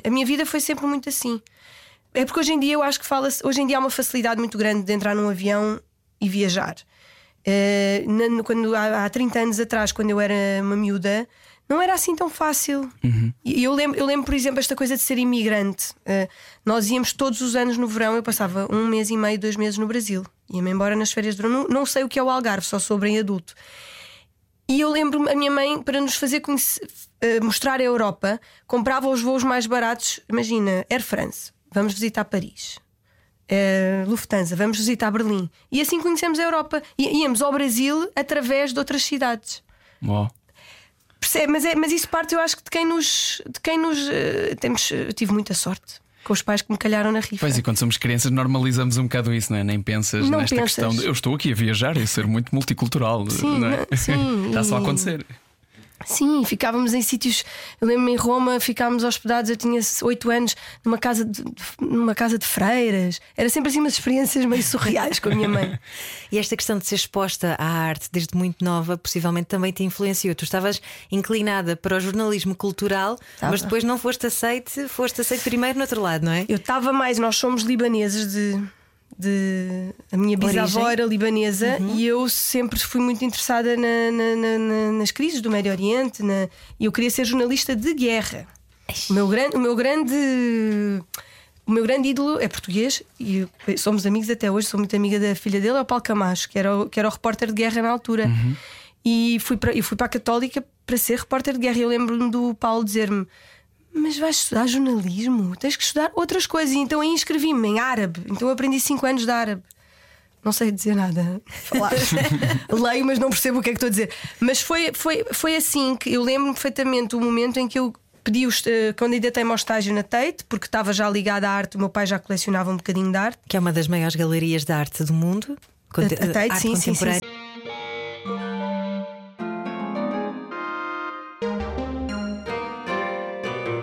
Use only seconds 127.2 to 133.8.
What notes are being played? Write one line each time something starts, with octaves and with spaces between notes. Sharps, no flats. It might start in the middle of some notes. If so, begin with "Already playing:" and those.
A#3 A#4
A#4 D5 G#5
G3 A#4 F5 D6
A5 F#6 G6
D5 B5
F3 A3 F4
A3 C4 C#5
G#3
B3 D#4 D5
C4 G#4
D#4 F4 C5
G#3 A#4
D2 G4
C4
G#3 F6
A#3 B3 D#4 A#4
G3 C4 F4 D5
B2 B3 D5
A#2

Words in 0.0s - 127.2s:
A minha vida foi sempre muito assim. É porque hoje em dia eu acho que fala-se, hoje em dia há uma facilidade muito grande de entrar num avião e viajar. No- quando, há, há 30 anos atrás, quando eu era uma miúda, não era assim tão fácil. E eu lembro, eu lembro, por exemplo, esta coisa de ser imigrante. Eh, nós íamos todos os anos no verão, eu passava um mês e meio, dois meses no Brasil. Ia-me embora nas férias de verão. Não, não sei o que é o Algarve, só sobre em adulto. E eu lembro-me, a minha mãe, para nos fazer conhecer- eh, mostrar a Europa, comprava os voos mais baratos. Imagina, Air France, vamos visitar Paris. eh, Lufthansa, vamos visitar Berlim. E assim conhecemos a Europa. E íamos ao Brasil através de outras cidades. Uau. Percebe? Mas, é, mas isso parte, eu acho de quem nos. De quem nos eh, temos, eh, tive muita sorte com os pais que me calharam na rifa. Pois e quando somos crianças normalizamos um bocado isso, não é? Nem pensas Não nesta pensas. questão de eu estou aqui a viajar e ser muito multicultural, Sim, não é? sim, Está só a acontecer. Sim, ficávamos em sítios. Eu lembro-me em Roma, ficávamos hospedados. Eu tinha 8 anos numa casa de, numa casa de freiras. Era sempre assim umas experiências meio surreais com a minha mãe. E esta questão de ser exposta à arte desde muito nova, possivelmente também te influenciou. Tu estavas inclinada para o jornalismo cultural, Estava. mas depois não foste aceite, foste aceite primeiro no outro lado, não é? Eu estava mais, nós somos libaneses de. De a minha bisavó Origem? era libanesa e eu sempre fui muito interessada na- na- na- na- nas crises do Médio Oriente e eu queria ser jornalista de guerra. O meu grande, o meu grande, o meu grande ídolo é português e somos amigos até hoje. Sou muito amiga da filha dele, é o Paulo Camacho, que era o, que era o repórter de guerra na altura. E fui para, eu fui para a Católica para ser repórter de guerra. Eu lembro-me do Paulo dizer-me: Mas vais estudar jornalismo? Tens que estudar outras coisas. E então aí inscrevi-me em árabe. Então aprendi 5 anos de árabe. Não sei dizer nada. Leio, mas não percebo o que é que estou a dizer. Mas foi, foi, foi assim que eu lembro-me perfeitamente o momento em que eu pedi eh, candidatei-me ao estágio na Tate, porque estava já ligada à arte. O meu pai já colecionava um bocadinho de arte. Que é uma das maiores galerias de arte do mundo. Conte- A Tate, arte sim, sim, sim, contemporânea.